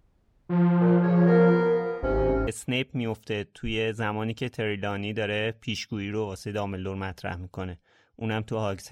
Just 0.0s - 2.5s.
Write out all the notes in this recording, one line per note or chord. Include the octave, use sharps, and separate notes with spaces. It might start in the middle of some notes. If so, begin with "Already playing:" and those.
F3
A#2
C#3 C#5
A#3 B3 A#4
G#1 C3 C#4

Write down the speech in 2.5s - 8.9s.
اسنیپ میفته توی زمانی که تریلانی داره پیشگویی رو واسه داملور مطرح می‌کنه. اونم تو هاگز